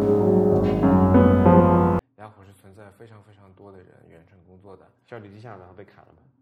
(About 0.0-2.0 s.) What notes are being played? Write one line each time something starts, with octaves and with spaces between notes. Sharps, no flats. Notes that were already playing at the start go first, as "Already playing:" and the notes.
Already playing: A#1 G#2 C#4
F#3
G#1
F#2
B3
F3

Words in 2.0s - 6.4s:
雅虎是存在非常非常多的人远程工作的，效率低下，然后被砍了嘛？